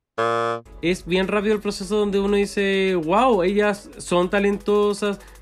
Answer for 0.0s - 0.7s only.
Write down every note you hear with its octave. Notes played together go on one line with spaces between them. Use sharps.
A#2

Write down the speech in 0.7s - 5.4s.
es bien rápido el proceso donde uno dice, wow, ellas son talentosas,